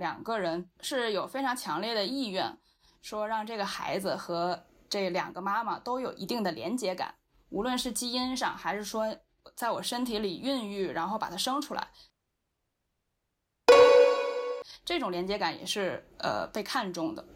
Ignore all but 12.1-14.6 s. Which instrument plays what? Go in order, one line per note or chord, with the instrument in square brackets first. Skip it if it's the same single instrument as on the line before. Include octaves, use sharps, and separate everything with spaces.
[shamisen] B4 C#5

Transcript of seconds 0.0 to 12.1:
两个人是有非常强烈的意愿，说让这个孩子和这两个妈妈都有一定的连接感，无论是基因上，还是说在我身体里孕育，然后把它生出来，